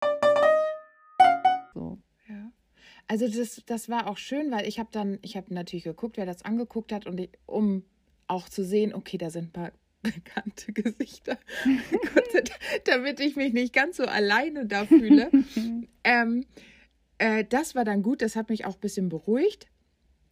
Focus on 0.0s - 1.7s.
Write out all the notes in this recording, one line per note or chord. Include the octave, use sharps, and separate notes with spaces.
D5
D5
D5
D#5
F#5
F5
F#5